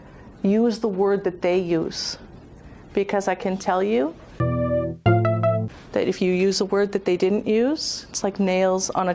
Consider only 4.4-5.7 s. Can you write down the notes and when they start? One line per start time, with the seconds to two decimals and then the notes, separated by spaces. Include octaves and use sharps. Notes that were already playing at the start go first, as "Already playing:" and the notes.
Already playing: E2 B2 D5
5.06 A2 F3 F5
5.25 E5
5.43 E5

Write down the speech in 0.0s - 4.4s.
use the word that they use. Because I can tell you